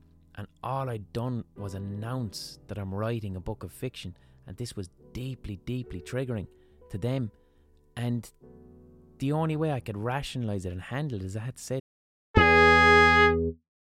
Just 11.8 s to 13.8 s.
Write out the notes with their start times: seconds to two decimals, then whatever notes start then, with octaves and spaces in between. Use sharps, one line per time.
12.37 E2 G#4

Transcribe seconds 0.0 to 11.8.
And all I'd done was announce that I'm writing a book of fiction. And this was deeply, deeply triggering to them. And the only way I could rationalise it and handle it is I had to say